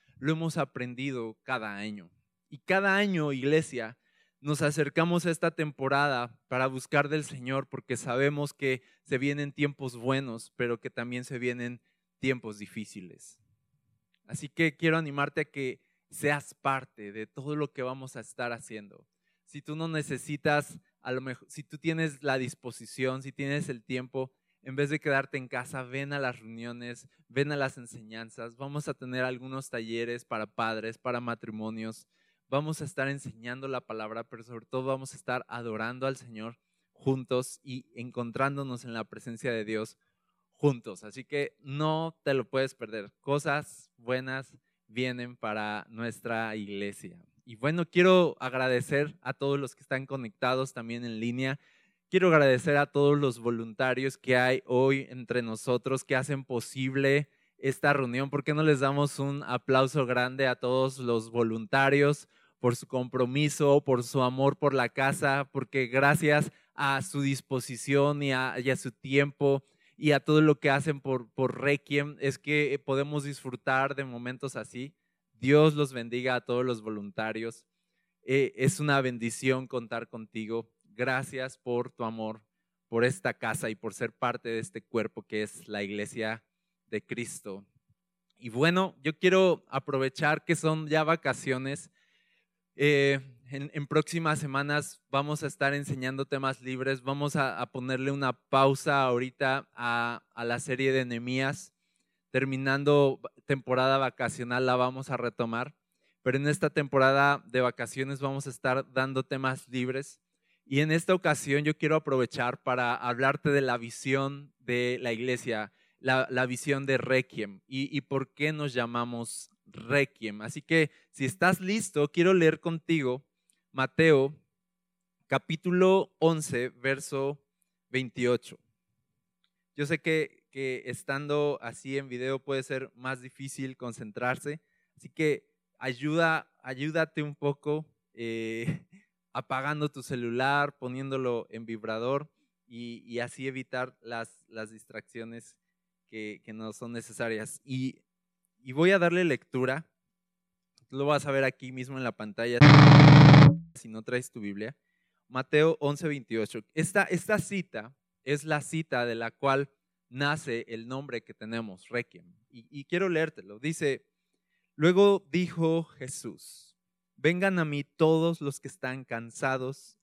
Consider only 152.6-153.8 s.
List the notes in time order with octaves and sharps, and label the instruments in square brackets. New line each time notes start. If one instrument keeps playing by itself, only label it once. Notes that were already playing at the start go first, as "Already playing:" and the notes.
[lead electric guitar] B1 D3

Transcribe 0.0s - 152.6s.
lo hemos aprendido cada año. Y cada año, iglesia, nos acercamos a esta temporada para buscar del Señor porque sabemos que se vienen tiempos buenos, pero que también se vienen tiempos difíciles. Así que quiero animarte a que seas parte de todo lo que vamos a estar haciendo. Si tú no necesitas, a lo mejor, si tú tienes la disposición, si tienes el tiempo, en vez de quedarte en casa, ven a las reuniones, ven a las enseñanzas. Vamos a tener algunos talleres para padres, para matrimonios. Vamos a estar enseñando la palabra, pero sobre todo vamos a estar adorando al Señor juntos y encontrándonos en la presencia de Dios juntos. Así que no te lo puedes perder. Cosas buenas vienen para nuestra iglesia. Y bueno, quiero agradecer a todos los que están conectados también en línea. Quiero agradecer a todos los voluntarios que hay hoy entre nosotros que hacen posible esta reunión. ¿Por qué no les damos un aplauso grande a todos los voluntarios por su compromiso, por su amor por la casa? Porque gracias a su disposición y a, su tiempo y a todo lo que hacen por, Requiem es que podemos disfrutar de momentos así. Dios los bendiga a todos los voluntarios. Eh, es una bendición contar contigo. Gracias por tu amor, por esta casa y por ser parte de este cuerpo que es la iglesia de Cristo. Y bueno, yo quiero aprovechar que son ya vacaciones. Eh, en, próximas semanas vamos a estar enseñando temas libres. Vamos a, ponerle una pausa ahorita a, la serie de Nehemías. Terminando temporada vacacional la vamos a retomar. Pero en esta temporada de vacaciones vamos a estar dando temas libres. Y en esta ocasión yo quiero aprovechar para hablarte de la visión de la iglesia, la, visión de Requiem y, y por qué nos llamamos Requiem. Así que si estás listo, quiero leer contigo Mateo capítulo 11, verso 28. Yo sé que, estando así en video puede ser más difícil concentrarse, así que ayuda, ayúdate un poco eh, apagando tu celular, poniéndolo en vibrador y, así evitar las, las distracciones que, no son necesarias. Y, y voy a darle lectura lo vas a ver aquí mismo en la pantalla